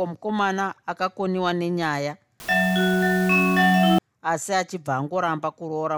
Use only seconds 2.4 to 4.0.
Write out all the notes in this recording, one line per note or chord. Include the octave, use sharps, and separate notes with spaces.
F#3 E5
F#4
F#3
C#4
F#3 F#5
E5
E4